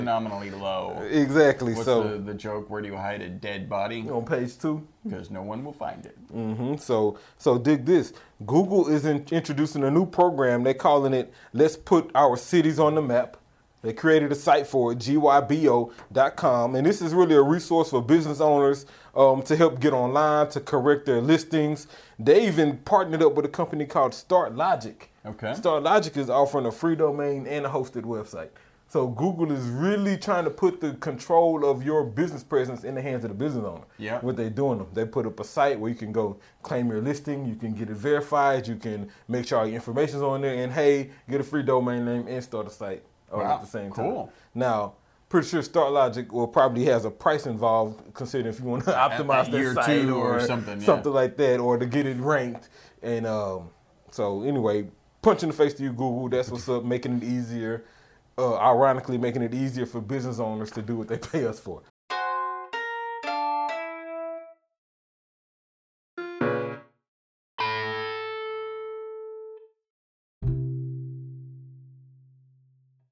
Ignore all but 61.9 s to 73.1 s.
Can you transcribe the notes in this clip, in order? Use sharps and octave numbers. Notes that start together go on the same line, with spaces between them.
F#4 C5 G#5 C6
A#4
D4 F5
E4
F4
A#2 C#3 B4
A4 B5
C3 E4